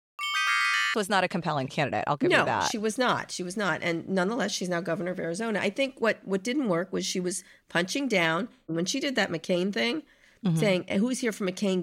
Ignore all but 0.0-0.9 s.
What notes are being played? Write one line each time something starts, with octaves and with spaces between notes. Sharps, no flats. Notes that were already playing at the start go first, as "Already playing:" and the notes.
D6 C#7 G7
D#6 G6 B6 D#7
D6 F6 G#6 A#6 C7 C#7
B6 D#7
A6 A#6 F#7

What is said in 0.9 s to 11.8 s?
was not a compelling candidate. I'll give no, you that. No, she was not. She was not, and nonetheless, she's now governor of Arizona. I think what what didn't work was she was punching down when she did that McCain thing, Mm-hmm. saying "Who's here for McCain?